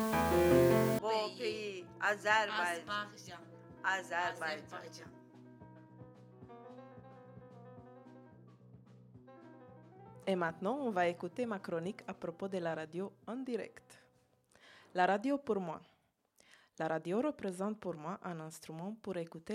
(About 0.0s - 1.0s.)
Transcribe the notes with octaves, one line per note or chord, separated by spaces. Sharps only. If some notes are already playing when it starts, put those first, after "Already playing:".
Already playing: A3
E2
F3
C3
A3